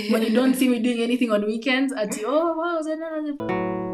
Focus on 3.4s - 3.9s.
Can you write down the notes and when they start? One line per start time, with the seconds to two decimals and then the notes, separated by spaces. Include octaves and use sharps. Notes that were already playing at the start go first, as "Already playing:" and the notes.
Already playing: A2 B4
3.49 F#3